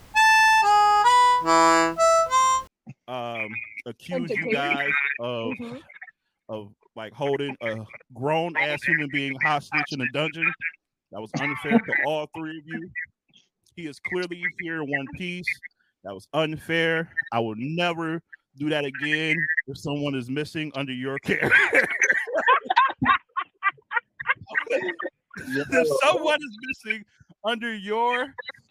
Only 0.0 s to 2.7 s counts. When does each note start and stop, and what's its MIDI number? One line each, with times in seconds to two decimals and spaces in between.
0.16 0.61 81
0.63 0.99 68
1.04 1.35 71
1.44 1.87 52
1.98 2.22 76
2.29 2.57 72